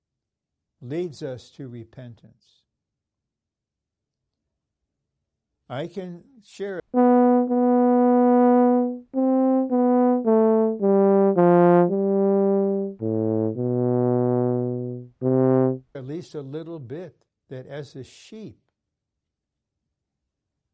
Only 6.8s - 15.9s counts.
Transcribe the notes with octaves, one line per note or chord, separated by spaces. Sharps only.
B3
B3
C4
B3
A3
G3
F3
G3
A2
B2
C3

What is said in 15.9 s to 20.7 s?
at least a little bit that as a sheep,